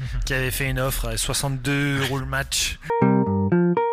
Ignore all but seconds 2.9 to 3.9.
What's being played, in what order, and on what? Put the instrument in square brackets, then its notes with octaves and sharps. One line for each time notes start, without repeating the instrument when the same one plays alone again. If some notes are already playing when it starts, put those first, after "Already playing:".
Already playing: [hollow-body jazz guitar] A#4
C3 G3
G2
F3
A#4